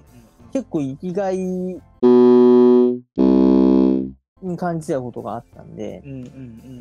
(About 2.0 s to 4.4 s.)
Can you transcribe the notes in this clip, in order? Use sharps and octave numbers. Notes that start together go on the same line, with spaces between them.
B2
C2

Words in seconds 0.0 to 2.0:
結構生きがいに